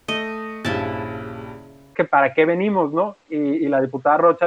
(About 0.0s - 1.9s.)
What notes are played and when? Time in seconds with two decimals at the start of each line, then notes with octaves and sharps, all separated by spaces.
0.08 A3 D#5
0.65 A#1 G2 C#3 E4 A5